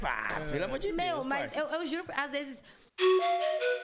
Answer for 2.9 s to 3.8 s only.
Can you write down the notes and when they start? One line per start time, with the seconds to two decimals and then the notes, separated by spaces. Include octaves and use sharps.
3.00 F#4
3.20 F5
3.40 D#5
3.60 B4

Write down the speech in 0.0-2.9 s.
Pá, pelo amor de Meu, Deus. mas parça. eu, eu juro, às vezes.